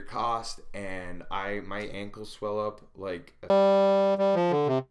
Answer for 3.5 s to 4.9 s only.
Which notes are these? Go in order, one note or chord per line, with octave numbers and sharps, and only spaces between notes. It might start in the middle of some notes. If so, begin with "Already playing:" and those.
Already playing: G3
G3
F3
D3
C3